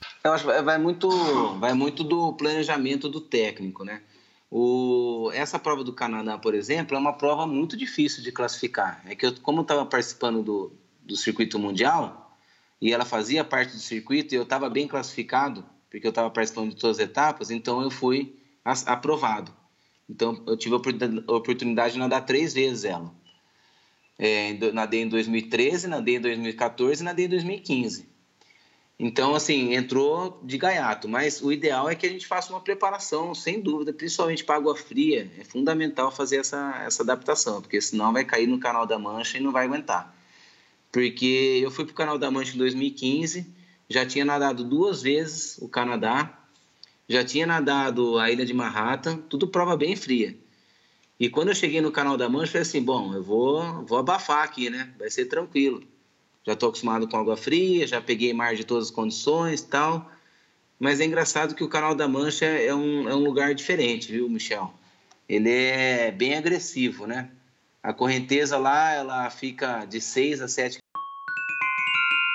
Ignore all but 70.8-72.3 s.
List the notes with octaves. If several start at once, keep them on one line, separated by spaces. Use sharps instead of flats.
C#6
F#6
E7
D#7
C6 C7 D7
C#7 D#7
F7
F6 D7 E7
D#7 F7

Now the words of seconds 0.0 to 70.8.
Eu acho que vai muito, vai muito do planejamento do técnico, né? O, essa prova do Canadá, por exemplo, é uma prova muito difícil de classificar. É que eu, como estava participando do, do circuito mundial, e ela fazia parte do circuito e eu estava bem classificado, porque eu estava participando de todas as etapas, então eu fui aprovado. Então eu tive a oportunidade de nadar três vezes ela. É, nadei em 2013, nadei em 2014 e nadei em 2015. Então, assim, entrou de gaiato, mas o ideal é que a gente faça uma preparação, sem dúvida, principalmente para água fria. É fundamental fazer essa, essa adaptação, porque senão vai cair no canal da mancha e não vai aguentar porque eu fui para o Canal da Mancha em 2015, já tinha nadado duas vezes o Canadá, já tinha nadado a Ilha de Manhattan, tudo prova bem fria. E quando eu cheguei no Canal da Mancha, falei assim, bom, eu vou, vou abafar aqui, né? Vai ser tranquilo. Já estou acostumado com água fria, já peguei mar de todas as condições e tal. Mas é engraçado que o Canal da Mancha é um, é um lugar diferente, viu, Michel? Ele é bem agressivo, né? A correnteza lá, ela fica de 6 a 7